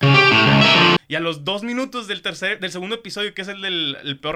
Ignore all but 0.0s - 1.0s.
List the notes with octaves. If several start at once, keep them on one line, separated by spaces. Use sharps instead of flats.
C#3
G4
A2
C#2
A#4 E5
D3 F3